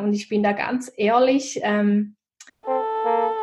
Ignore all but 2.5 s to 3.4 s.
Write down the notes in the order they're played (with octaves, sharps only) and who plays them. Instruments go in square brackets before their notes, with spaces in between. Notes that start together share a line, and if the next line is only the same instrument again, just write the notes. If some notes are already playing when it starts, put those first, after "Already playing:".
[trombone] C4 [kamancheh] A4
[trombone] A#3